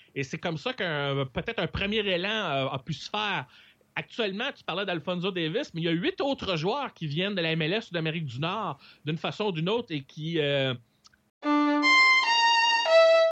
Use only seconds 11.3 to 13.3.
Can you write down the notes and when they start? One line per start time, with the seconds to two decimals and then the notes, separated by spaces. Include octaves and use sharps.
11.44 D4
11.83 C6
12.26 A#5
12.88 E5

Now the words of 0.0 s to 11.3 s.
Et c'est comme ça qu'un peut-être un premier élan euh, a, pu se faire. Actuellement, tu parlais d'Alfonso Davis, mais il y a huit autres joueurs qui viennent de la MLS ou d'Amérique du Nord d'une façon ou d'une autre et qui, euh,